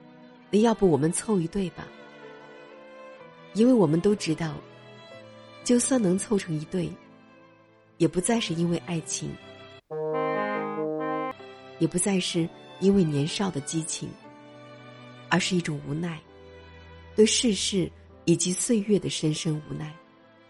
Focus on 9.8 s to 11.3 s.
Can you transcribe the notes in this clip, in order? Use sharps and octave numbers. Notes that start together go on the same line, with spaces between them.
D#3
C4
G#3
D#3
D#3
C4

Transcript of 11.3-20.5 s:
也不再是因为年少的激情，而是一种无奈。对世事以及岁月的深深无奈，